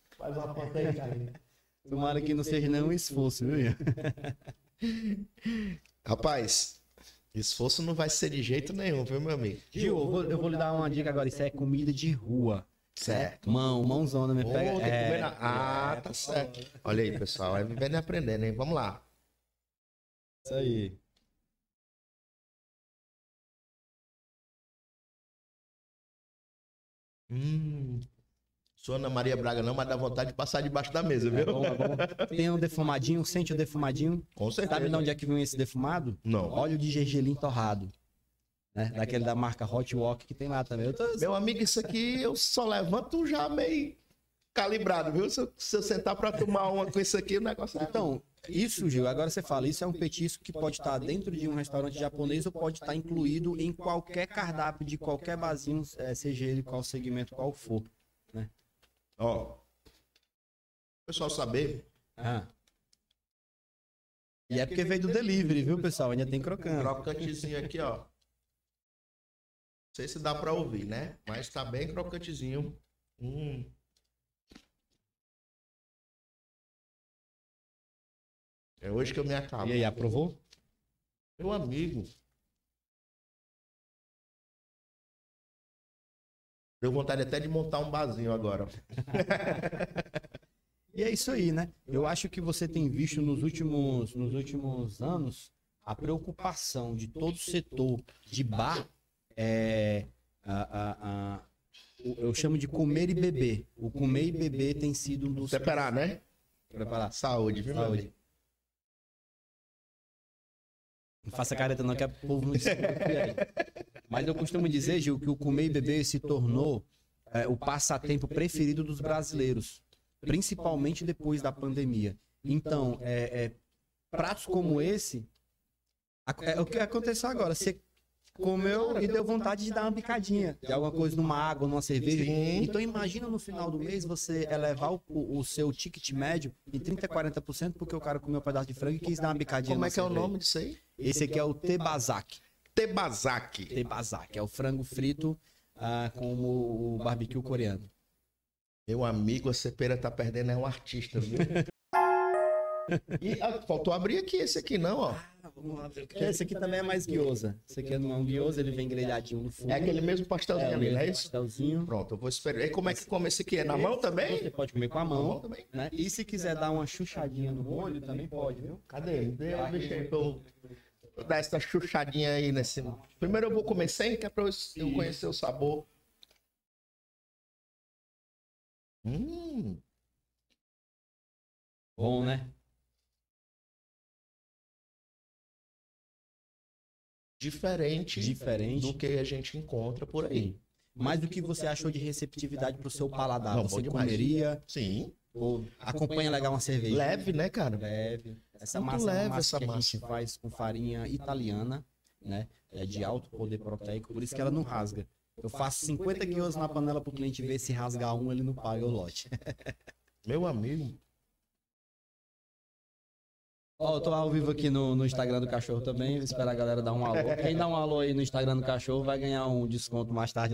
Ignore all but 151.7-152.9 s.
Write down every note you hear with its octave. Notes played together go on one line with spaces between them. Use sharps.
F#4 F5 G#5 A5 C6
D#5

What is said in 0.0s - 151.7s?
faz uma aí, cara. Tomara que não seja nenhum esforço, viu? Rapaz, esforço não vai ser de jeito nenhum, viu, meu amigo? Gil, eu vou, eu vou lhe dar uma dica agora. Isso é comida de rua. Certo. Mão, mãozona, me Ô, pega. que é, na- Ah, tá certo. Olha aí, pessoal, é vivendo e aprendendo, hein? Vamos lá. Isso aí. Hum. Sou Ana Maria Braga não, mas dá vontade de passar debaixo da mesa, viu? É bom, é bom. Tem um defumadinho, sente o defumadinho. Com certeza. Sabe de onde é que vem esse defumado? Não. Óleo de gergelim torrado. Né? Daquele da marca Hot Walk que tem lá também. Tô... Meu amigo, isso aqui eu só levanto já meio calibrado, viu? Se eu, se eu sentar pra tomar uma com isso aqui, o negócio é... Então, isso, Gil, agora você fala, isso é um petisco que pode estar dentro de um restaurante japonês ou pode estar incluído em qualquer cardápio de qualquer barzinho, eh, seja ele qual segmento, qual for. Ó. O pessoal saber, Ah. E é porque veio do delivery, viu, pessoal? Ainda tem crocante. crocantezinho aqui, ó. Não sei se dá pra ouvir, né? Mas tá bem crocantezinho. Hum. É hoje que eu me acabo. E aí, aprovou? Meu amigo. Deu vontade até de montar um barzinho agora. E é isso aí, né? Eu acho que você tem visto nos últimos, nos últimos anos a preocupação de todo o setor de bar é, a- a- a- eu chamo de comer e beber. O comer e beber tem sido um dos Separar, né? preparar. Saúde, viu? Saúde. Não faça careta não, que o povo não descobre o que é. Mas eu costumo dizer, Gil, que o comer e beber se tornou é, o passatempo preferido dos brasileiros, principalmente depois da pandemia. Então, é, é, pratos como esse, é o que aconteceu agora. Você comeu e deu vontade de dar uma picadinha de alguma coisa numa água, numa cerveja. Sim. Então, imagina no final do mês você elevar o, o- seu ticket médio em 30%, 40%, porque o cara comeu um pedaço de frango e quis dar uma picadinha Como é que é o cerveja. nome disso aí? Esse aqui é o Tebazak. Tebazaki. Tebazak, é o frango frito ah, com o barbecue coreano. Meu amigo, a Cepera tá perdendo, é um artista, viu?